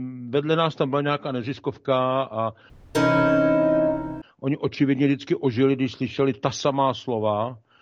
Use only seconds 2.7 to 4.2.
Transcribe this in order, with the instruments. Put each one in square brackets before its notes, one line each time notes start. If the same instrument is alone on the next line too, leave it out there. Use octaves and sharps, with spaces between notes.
[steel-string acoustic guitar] C3 E3 C4 C#4 D#4